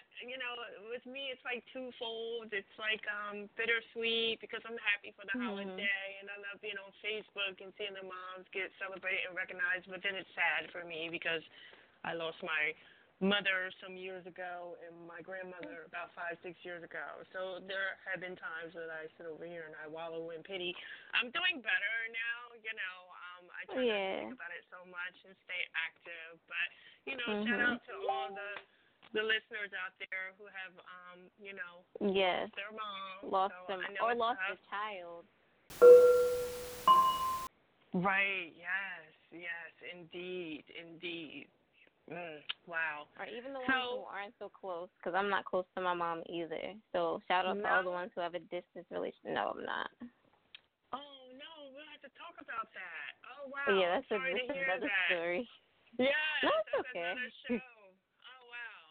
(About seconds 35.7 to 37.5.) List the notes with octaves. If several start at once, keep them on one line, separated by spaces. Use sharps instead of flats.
B4
C6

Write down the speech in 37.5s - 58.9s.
Right, yes, yes, indeed, indeed. Mm, wow. Or even the ones so, who aren't so close, because I'm not close to my mom either. So shout out no. to all the ones who have a distance relation. No, I'm not. Oh no, we'll have to talk about that. Oh wow. Yeah, that's, Sorry a, that's another that. story. Yeah, no, that's okay. another show. oh wow.